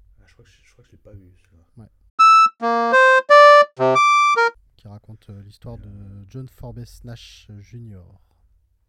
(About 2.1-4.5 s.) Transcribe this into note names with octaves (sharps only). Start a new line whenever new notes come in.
E6
A#3
C5
D5
C3
D6
A#4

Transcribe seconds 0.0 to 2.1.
Ah, je crois que je, crois que je l'ai pas vu celui-là. Ouais,